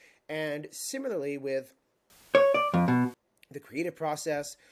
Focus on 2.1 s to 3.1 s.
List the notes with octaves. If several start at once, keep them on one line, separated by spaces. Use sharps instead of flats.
C#5
D5
F2
B2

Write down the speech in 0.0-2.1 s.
And similarly with